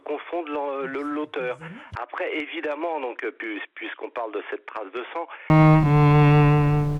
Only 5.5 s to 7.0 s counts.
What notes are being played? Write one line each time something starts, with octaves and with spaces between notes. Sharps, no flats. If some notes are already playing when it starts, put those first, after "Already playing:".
Already playing: D#3
D3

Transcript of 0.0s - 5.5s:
confondre l'auteur. Après, évidemment, donc, euh, puisqu'on parle de cette trace de sang,